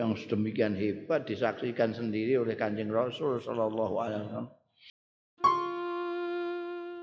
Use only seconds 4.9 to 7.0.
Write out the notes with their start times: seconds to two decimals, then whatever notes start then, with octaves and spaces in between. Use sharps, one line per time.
5.44 F4 C6 C#6